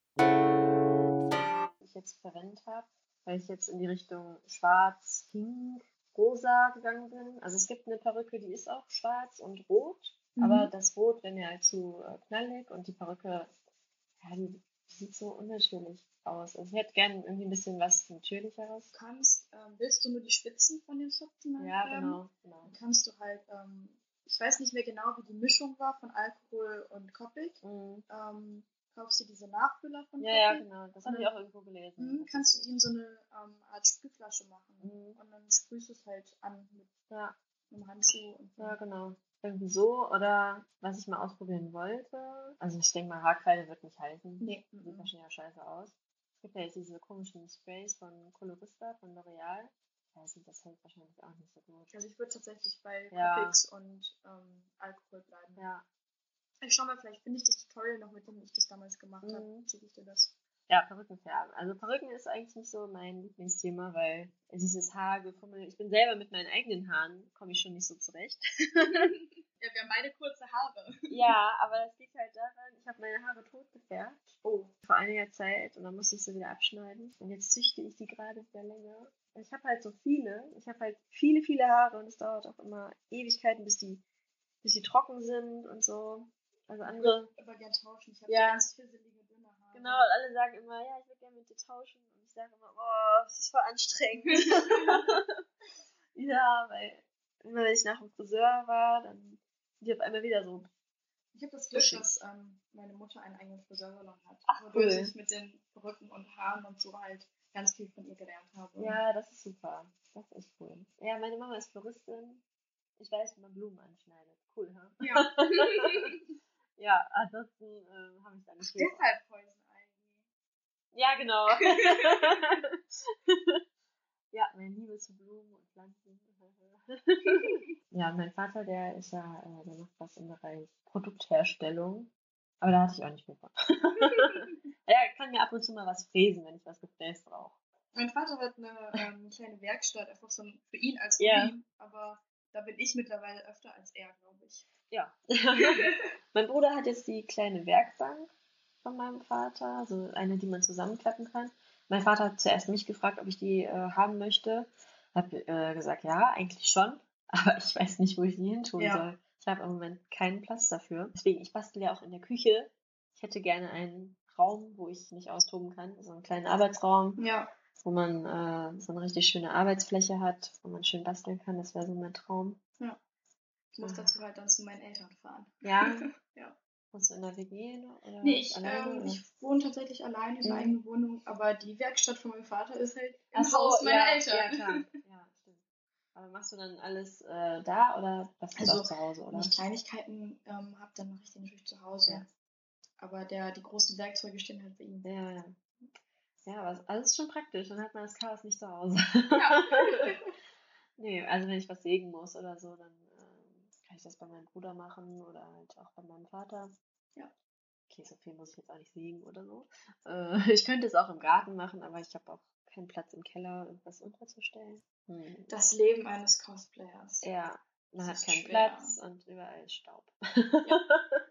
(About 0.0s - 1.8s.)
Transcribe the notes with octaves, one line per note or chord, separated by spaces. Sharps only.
C#3 A3 C4 E4 F#5
F3 G3 D4